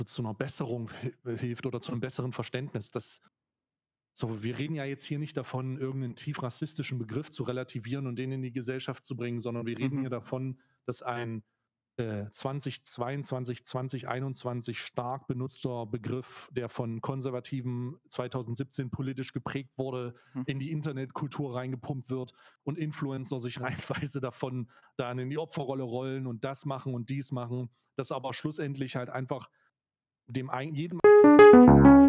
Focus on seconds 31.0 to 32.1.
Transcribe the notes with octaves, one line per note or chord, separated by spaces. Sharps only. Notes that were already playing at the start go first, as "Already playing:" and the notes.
G#4
D4
G#4
B3
C#2
C#4